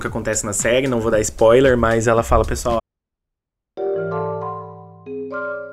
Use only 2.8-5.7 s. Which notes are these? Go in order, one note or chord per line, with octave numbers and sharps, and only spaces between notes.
F4 G4 A#4 C#5 D5 F#5
G#2 E3 F6
A4 D5 F5 A5 C6 D6
F#5 B5 C6
C4 G#4
C#5 D5 C6 D6 F6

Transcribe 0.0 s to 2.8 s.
que acontece na série, não vou dar spoiler, mas ela fala, pessoal,